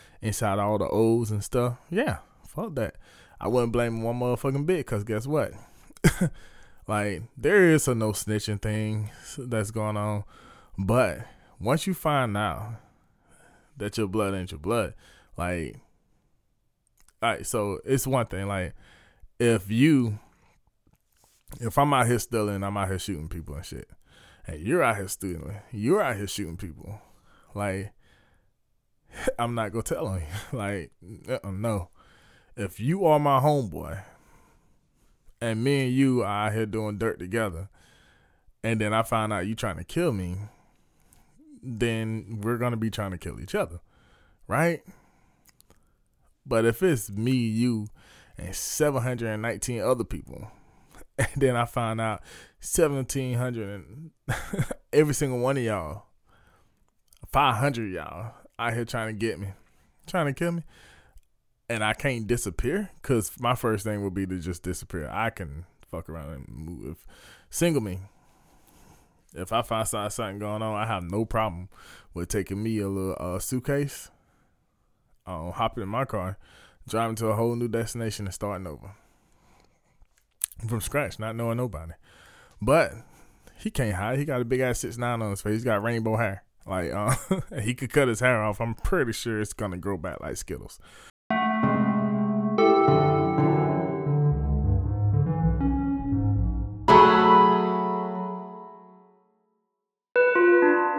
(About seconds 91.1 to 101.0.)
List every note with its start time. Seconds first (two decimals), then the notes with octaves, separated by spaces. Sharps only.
91.30 A3 F#5
91.63 C3 G#3
92.58 E4 G4 A4
92.88 F#2 D3
93.38 F#2 D3 E3
94.06 D3
94.32 C#2
94.64 G2
94.86 G#2
95.13 D3
95.26 E3
95.43 B1
95.60 C#4
96.00 D#1
96.12 G#2
96.36 A#1
96.88 F#3 A3 G#4 B5
100.16 B4
100.35 F4
100.62 D4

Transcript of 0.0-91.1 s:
inside all the O's and stuff. Yeah, fuck that. I wouldn't blame one motherfucking bit because guess what? like, there is a no snitching thing that's going on. But once you find out that your blood ain't your blood, like, all right, so it's one thing. Like, if you, if I'm out here stealing, I'm out here shooting people and shit, and you're out here stealing, you're out here shooting people, like, I'm not gonna tell on you. like, uh-uh, no. If you are my homeboy, and me and you are out here doing dirt together, and then I find out you trying to kill me, then we're gonna be trying to kill each other, right? But if it's me, you, and 719 other people, and then I find out 1700 and every single one of y'all, 500 y'all out here trying to get me, trying to kill me. And I can't disappear, because my first thing would be to just disappear. I can fuck around and move. Single me. If I find something going on, I have no problem with taking me a little uh, suitcase, um, hopping in my car, driving to a whole new destination and starting over from scratch, not knowing nobody. But he can't hide. He got a big ass six nine on his face. He's got rainbow hair. Like uh, he could cut his hair off. I'm pretty sure it's gonna grow back like Skittles,